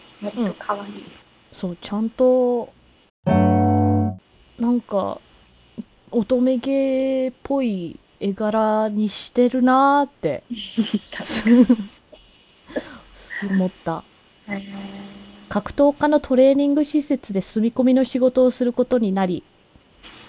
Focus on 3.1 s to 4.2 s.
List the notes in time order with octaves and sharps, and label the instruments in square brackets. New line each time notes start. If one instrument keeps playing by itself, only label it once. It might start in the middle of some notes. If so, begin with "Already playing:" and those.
[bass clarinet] G2 [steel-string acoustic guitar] F#3 A3 F#5